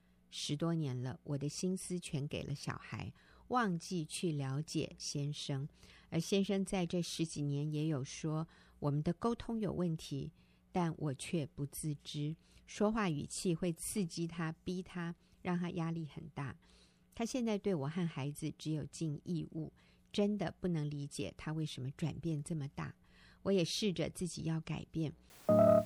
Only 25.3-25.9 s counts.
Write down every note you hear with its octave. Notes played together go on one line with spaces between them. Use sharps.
A2 F#3 A3 D4 D#5
E5
D#5